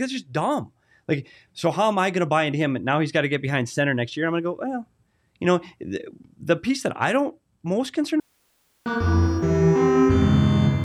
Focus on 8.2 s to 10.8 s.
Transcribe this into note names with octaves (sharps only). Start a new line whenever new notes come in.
A#3 D6 F#6
F2 E4
E3 G4
C4
E2 G2 C#3 G#3